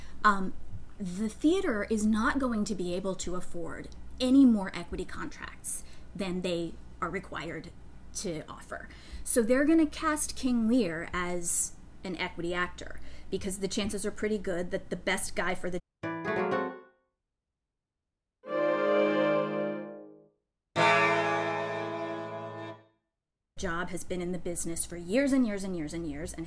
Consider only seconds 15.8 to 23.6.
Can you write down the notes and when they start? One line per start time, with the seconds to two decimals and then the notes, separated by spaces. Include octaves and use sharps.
16.03 E3 D5
16.25 A3 F#4 G#4
16.36 F#3 G#3 A#3
16.51 C4 F#4 A4
18.49 D#3 G#3 F4 C5 D5
20.76 A2 E3 G#3